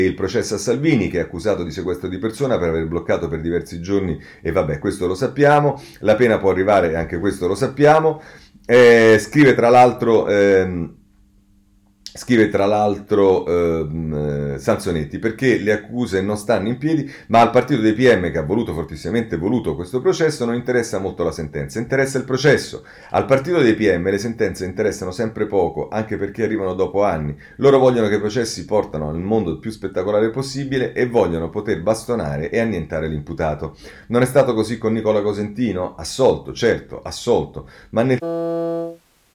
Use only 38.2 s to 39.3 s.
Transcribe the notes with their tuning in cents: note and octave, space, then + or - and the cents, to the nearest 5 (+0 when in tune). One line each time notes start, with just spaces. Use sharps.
E3 +25